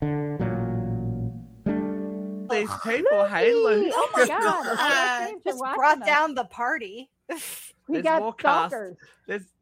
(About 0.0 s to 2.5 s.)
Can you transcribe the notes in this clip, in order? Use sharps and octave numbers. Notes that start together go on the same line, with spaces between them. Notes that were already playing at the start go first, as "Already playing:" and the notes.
D3
A1 A#2 F#3
G3 A3 D4